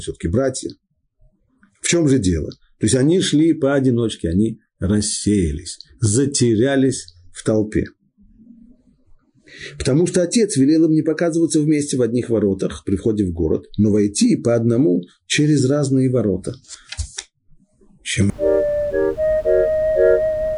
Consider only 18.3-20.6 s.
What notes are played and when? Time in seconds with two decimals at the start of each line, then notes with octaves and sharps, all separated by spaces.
18.38 D#4 G4 A#4 C#5 D5
18.91 D#4 G4 A#4 C#5
19.17 D#5
19.43 F#4 A#4 C#5 D#5
19.96 F#4 A#4 C#5